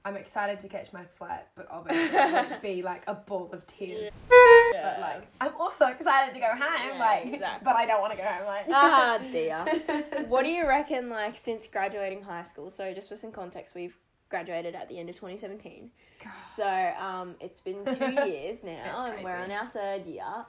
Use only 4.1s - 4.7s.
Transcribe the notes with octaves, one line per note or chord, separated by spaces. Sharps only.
B4
A#4